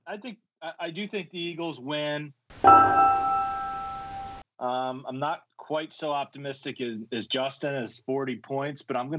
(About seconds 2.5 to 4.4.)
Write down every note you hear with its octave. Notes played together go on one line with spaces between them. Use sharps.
G5 E6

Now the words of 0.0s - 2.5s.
I think I, I, do think the Eagles win.